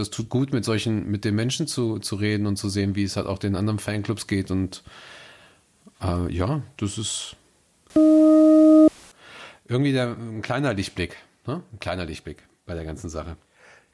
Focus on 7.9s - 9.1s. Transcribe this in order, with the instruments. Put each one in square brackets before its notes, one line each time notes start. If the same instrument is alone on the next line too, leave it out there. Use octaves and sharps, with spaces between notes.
[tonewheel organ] D#4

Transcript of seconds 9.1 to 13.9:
irgendwie der, ein kleiner Lichtblick. Ne? Ein kleiner Lichtblick bei der ganzen Sache.